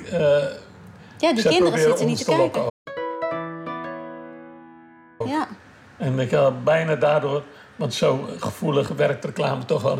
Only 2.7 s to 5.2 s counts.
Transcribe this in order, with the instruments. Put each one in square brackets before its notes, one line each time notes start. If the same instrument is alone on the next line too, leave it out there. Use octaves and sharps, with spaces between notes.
[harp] C#5
[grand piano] E4 [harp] B4
[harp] E5
[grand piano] E3 [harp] D5
[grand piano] B3 [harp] D5
[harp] C#5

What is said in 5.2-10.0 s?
ook. Ja. en dat je bijna daardoor... Want zo gevoelig werkt reclame toch wel.